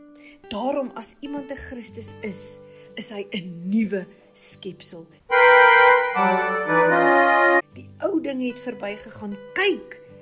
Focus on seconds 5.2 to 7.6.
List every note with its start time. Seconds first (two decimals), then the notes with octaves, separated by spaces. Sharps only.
5.31 A#4 B4 G5 B5 C6
6.16 F#3 G3 F#5 A5 D6
6.35 A4 D5
6.67 E3 D#4 B4 D5
6.90 C#4 F4 D#5